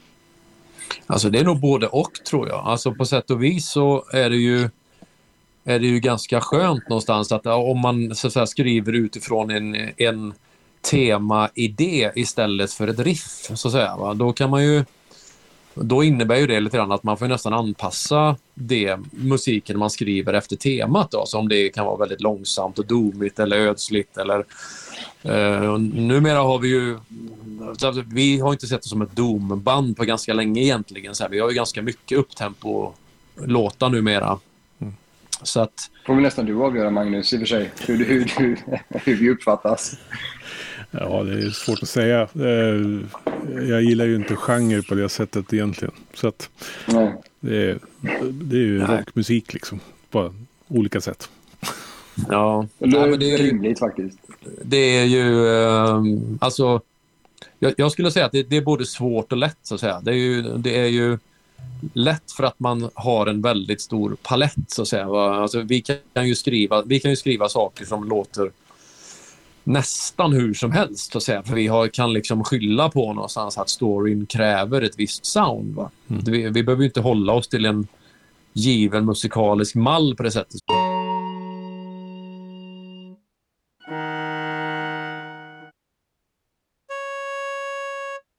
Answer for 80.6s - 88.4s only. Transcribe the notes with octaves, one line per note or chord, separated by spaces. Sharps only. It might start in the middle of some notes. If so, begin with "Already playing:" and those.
F#3 A4 A#5
D#3 F#5
C#5